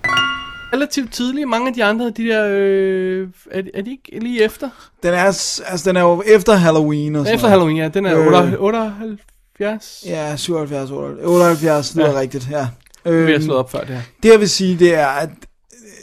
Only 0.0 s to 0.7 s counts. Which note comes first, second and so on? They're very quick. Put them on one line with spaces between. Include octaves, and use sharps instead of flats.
B6 C#6 F6 F7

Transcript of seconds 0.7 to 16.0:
relativt tidlige? Mange af de andre, de der, øh, er, er de ikke lige efter? Den er, altså, den er jo efter Halloween og sådan Efter noget. Halloween, ja. Den er Øh. 78, 78. Ja, 77, 78, 78 lyder Ja. rigtigt, ja. Vi har Øhm, slået op før det her. det jeg vil sige, det er, at